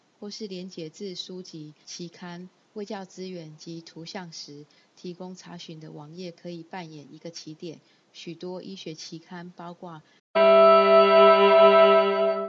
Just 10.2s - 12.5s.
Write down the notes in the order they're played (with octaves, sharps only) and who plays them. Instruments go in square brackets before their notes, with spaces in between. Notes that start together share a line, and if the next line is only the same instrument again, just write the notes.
[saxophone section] G3 E5